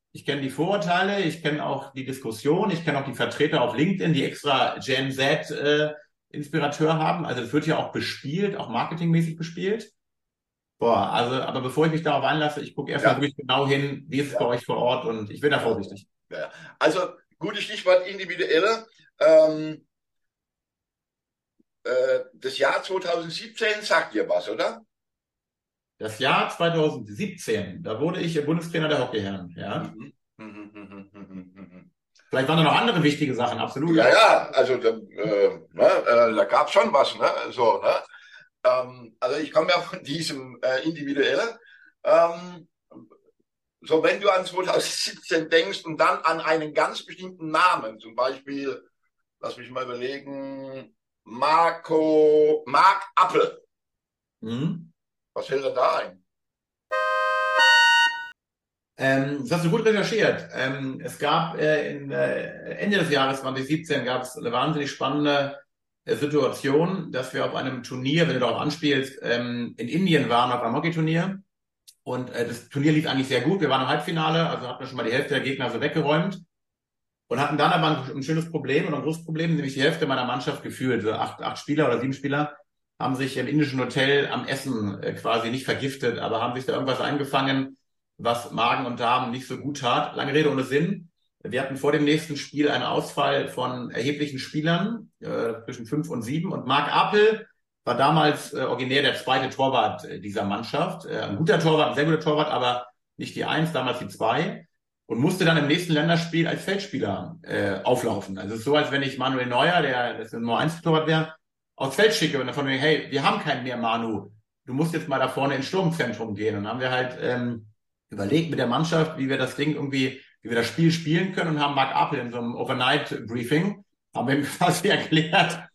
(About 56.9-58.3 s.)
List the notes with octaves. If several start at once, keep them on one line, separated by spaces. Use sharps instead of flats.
C5 D#5
A#5 F#6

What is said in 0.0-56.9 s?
ich kenne die Vorurteile, ich kenne auch die Diskussion, ich kenne auch die Vertreter auf LinkedIn, die extra Gen Z äh, Inspirateur haben. Also es wird ja auch bespielt, auch marketingmäßig bespielt. Boah, also, aber bevor ich mich darauf einlasse, ich gucke erstmal ja. wirklich genau hin, wie ist es ja. bei euch vor Ort und ich bin da vorsichtig. Ja. Also, gutes Stichwort individuelle. Ähm, äh, das Jahr 2017 sagt dir was, oder? Das Jahr 2017, da wurde ich Bundestrainer der Hockeyherren, ja. Mhm. Mhm, mhm, mhm, mhm Vielleicht waren da noch andere wichtige Sachen, absolut. Ja, ja, also da, äh, ne, äh, da gab es schon was, ne? So, ne? Ähm, also ich komme ja von diesem äh, individuellen. Ähm, so, wenn du an 2017 denkst und dann an einen ganz bestimmten Namen, zum Beispiel, lass mich mal überlegen, Marco, Mark Appel. Mhm. Was fällt dir da ein?